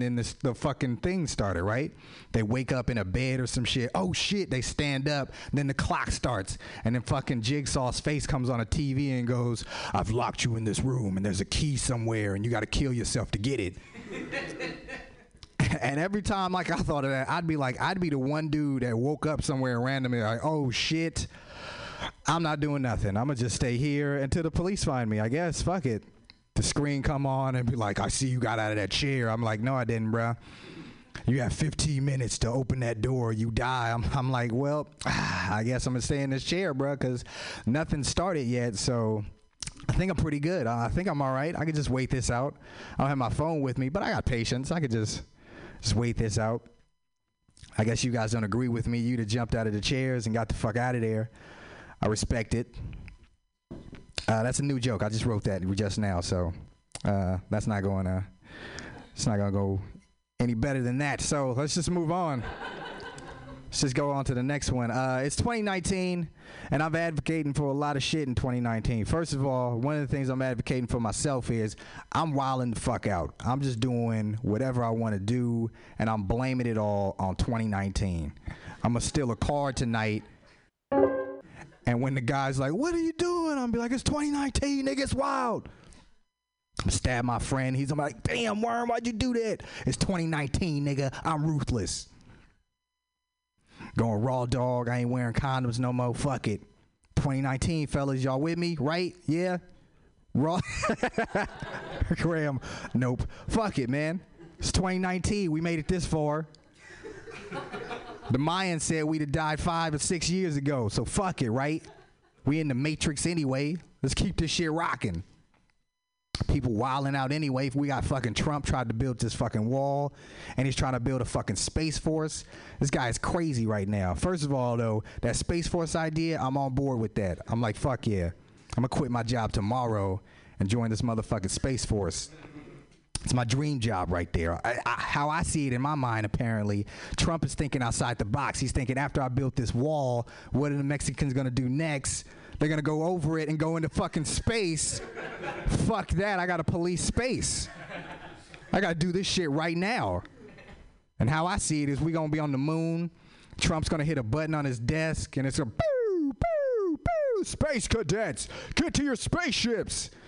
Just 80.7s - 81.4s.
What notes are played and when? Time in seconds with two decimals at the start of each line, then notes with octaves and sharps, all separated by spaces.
80.92 C#4
80.97 G4
81.03 C5